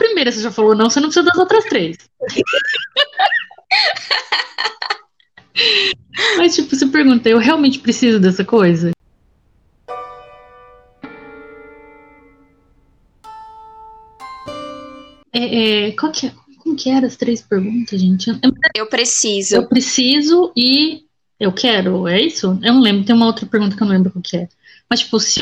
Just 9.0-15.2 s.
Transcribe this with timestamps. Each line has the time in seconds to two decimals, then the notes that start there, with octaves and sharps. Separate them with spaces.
9.88 B4 D5 F#5 D6
11.04 C#4 D4 A4 A#4
13.24 A4
14.20 G5 C6
14.46 C4 D4 D5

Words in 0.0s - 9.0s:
primeira você já falou não, você não precisa das outras três. Mas, tipo, você pergunta, eu realmente preciso dessa coisa?